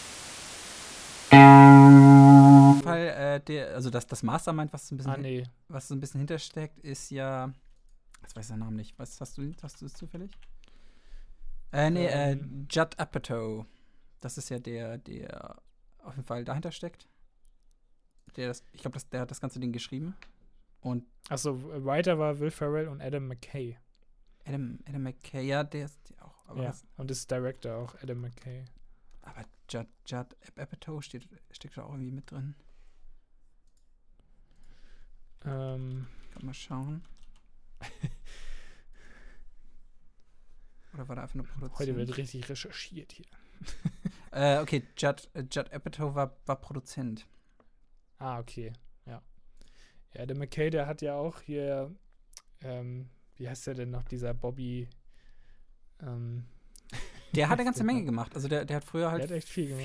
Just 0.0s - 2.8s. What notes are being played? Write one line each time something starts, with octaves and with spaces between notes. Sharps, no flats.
C#3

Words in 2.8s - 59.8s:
Fall, äh, der, also das, das Mastermind, was so ein bisschen, Ah, nee. was so ein bisschen hintersteckt, ist ja. Jetzt weiß ich den Namen nicht. Was hast du, hast du es zufällig? Äh, nee, Ähm. äh, Judd Apatow. Das ist ja der, der auf jeden Fall dahinter steckt. Der das, ich glaube, der hat das ganze Ding geschrieben. Und Achso, Writer war Will Ferrell und Adam McKay. Adam, Adam McKay, ja, der ist der auch. Aber, ja. Und ist Director auch, Adam McKay. aber Judd, Judd Ap- Apatow steht, steckt da auch irgendwie mit drin. Ähm, Kann mal schauen. Oder war da einfach nur Produzent? heute wird richtig recherchiert hier. Äh, okay, Judd, äh, Judd Apatow war, war Produzent. Ah, okay. Ja. Ja, der McKay, der hat ja auch hier, ähm, wie heißt der denn noch, dieser Bobby, ähm, Der hat eine ganze. Menge gemacht. Also der, der hat früher halt hat viel gemacht.